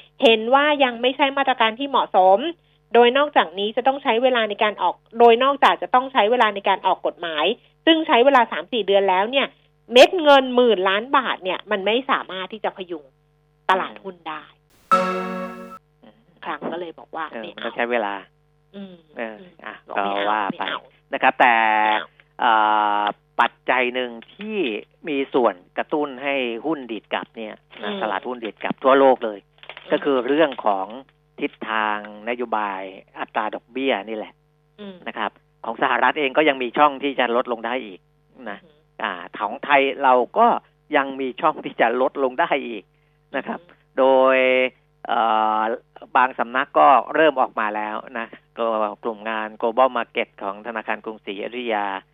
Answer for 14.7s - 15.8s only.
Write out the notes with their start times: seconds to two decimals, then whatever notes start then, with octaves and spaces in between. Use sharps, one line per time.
14.92 F#3 A#3 C#5 E6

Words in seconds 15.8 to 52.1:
อืมคลังก็เลยบอกว่าเออไม่มันเอาก็ใช้เวลาอืมเอออะบอกก็ไม่เอว่าไปม่เอนะครับ แต่ไม่เอาเอ่อปัจจัยหนึ่งที่มีส่วนกระตุ้นให้หุ้นดีดกลับเนี่ยนะตลาดหุ้นดีดกลับทั่วโลกเลยก็คือเรื่องของทิศทางนโยบายอัตราดอกเบี้ยนี่แหละมนะครับของสหรัฐเองก็ยังมีช่องที่จะลดลงได้อีกนะอ่าของไทยเราก็ยังมีช่องที่จะลดลงได้อีกนะครับโดยบางสำนักก็เริ่มออกมาแล้วนะก็ กลุ่มงาน global market ของธนาคารกรุงศรีอยุธยา